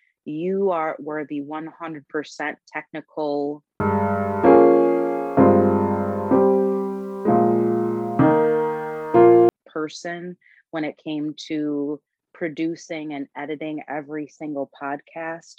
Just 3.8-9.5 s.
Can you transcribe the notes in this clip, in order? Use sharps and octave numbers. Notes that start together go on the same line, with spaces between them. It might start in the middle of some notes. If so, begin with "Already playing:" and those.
Already playing: G2 D#3 G#3
F3 A#3 C#4 G#4
G2 D#3 G#3 C4 F4
G3 C4 G4
A#2 F3 G#3
D#3 A#3 D#4
A#2 F3 A#3 F4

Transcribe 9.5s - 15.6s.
person when it came to producing and editing every single podcast.